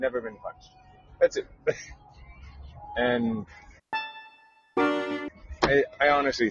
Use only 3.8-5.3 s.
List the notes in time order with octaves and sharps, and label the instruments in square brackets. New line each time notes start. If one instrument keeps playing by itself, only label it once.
[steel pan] A5
[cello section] D4 [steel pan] F#4 A#4 D6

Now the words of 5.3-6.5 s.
I, I honestly